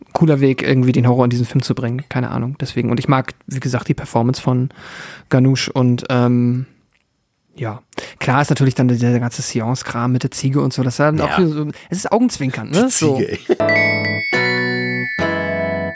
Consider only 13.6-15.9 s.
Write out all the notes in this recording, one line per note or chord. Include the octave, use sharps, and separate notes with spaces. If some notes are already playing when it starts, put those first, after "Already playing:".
Already playing: G#2 E3 A3 D4
B6
C#7
B6
B2 F#3 B3 F#4 A6
B6
A6
F#2 E3 G#3 B3 E4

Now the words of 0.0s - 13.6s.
cooler Weg, irgendwie den Horror in diesen Film zu bringen. Keine Ahnung. Deswegen. Und ich mag, wie gesagt, die Performance von Ganoush und ähm, ja, klar ist natürlich dann der ganze Seance-Kram mit der Ziege und so, das ist dann ja. auch so, es ist Augenzwinkern, ne? So.